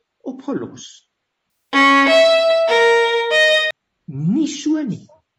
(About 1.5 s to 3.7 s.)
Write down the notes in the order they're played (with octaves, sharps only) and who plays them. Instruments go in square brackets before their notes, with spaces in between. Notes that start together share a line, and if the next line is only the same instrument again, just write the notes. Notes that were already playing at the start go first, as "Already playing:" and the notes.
[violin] C#4
E5
A#4
D#5